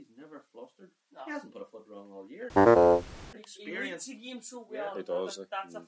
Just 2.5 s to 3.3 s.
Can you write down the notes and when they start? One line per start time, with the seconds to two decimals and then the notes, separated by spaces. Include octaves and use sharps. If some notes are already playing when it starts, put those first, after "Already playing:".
2.56 G2
2.66 A#2
2.75 F2